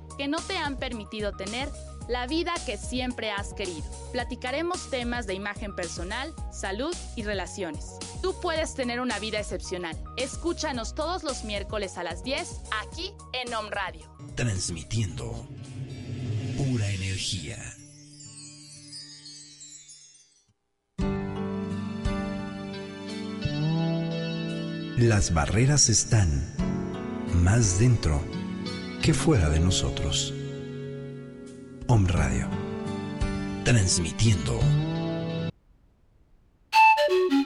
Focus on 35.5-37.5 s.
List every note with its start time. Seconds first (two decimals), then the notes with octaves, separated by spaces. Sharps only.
36.74 A5
36.98 D5
37.09 F#4
37.30 C#4